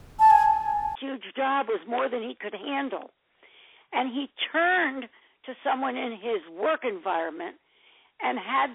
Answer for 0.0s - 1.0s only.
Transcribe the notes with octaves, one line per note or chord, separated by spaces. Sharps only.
A5
G#5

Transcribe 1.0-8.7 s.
huge job was more than he could handle. And he turned to someone in his work environment and had